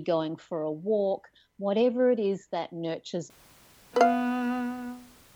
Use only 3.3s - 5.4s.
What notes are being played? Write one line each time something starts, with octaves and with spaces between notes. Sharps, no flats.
B3 B4 F5